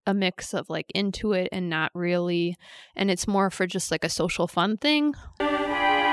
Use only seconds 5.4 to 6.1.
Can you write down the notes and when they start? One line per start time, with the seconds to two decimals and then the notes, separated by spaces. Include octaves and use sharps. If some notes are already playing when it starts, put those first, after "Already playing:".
Already playing: D4 G4
5.69 D4 F4 G#4 G5 B5